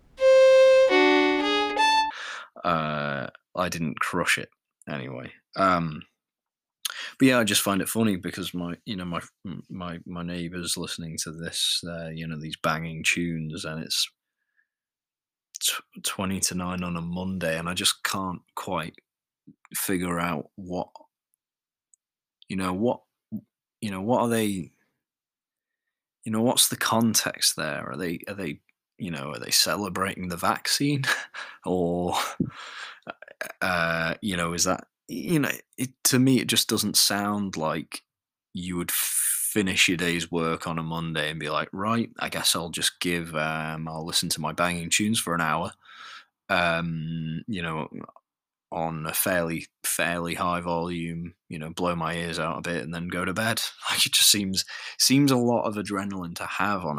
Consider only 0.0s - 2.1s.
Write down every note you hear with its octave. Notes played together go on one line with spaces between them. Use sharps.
C5
D4 F#4
G#4
A5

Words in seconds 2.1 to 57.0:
Uh, i didn't crush it anyway um, but yeah i just find it funny because my you know my my my neighbors listening to this uh, you know these banging tunes and it's 20 to 9 on a monday and i just can't quite figure out what you know what you know what are they you know what's the context there? Are they are they you know are they celebrating the vaccine? Or uh you know is that you know it, to me it just doesn't sound like you would finish your day's work on a monday and be like right i guess i'll just give um i'll listen to my banging tunes for an hour. Um you know on a fairly fairly high volume, you know, blow my ears out a bit and then go to bed. Like it just seems seems a lot of adrenaline to have on